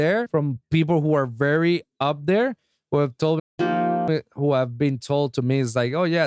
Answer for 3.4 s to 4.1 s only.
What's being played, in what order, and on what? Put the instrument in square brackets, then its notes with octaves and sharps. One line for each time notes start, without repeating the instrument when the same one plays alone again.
[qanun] F3 A#3 D#4 G4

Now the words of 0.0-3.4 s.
there from people who are very up there who have told